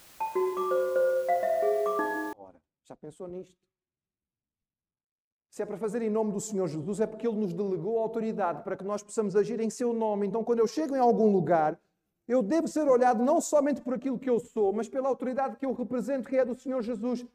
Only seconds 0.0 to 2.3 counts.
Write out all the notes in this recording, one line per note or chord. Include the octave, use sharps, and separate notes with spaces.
A5
F#4
D6
C5
C5
F5
E5
G#4
D6
D#4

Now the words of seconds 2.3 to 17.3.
hora. Já pensou nisto? Se é para fazer em nome do Senhor Jesus, é porque Ele nos delegou a autoridade para que nós possamos agir em Seu nome. Então, quando eu chego em algum lugar, eu devo ser olhado não somente por aquilo que eu sou, mas pela autoridade que eu represento, que é do Senhor Jesus.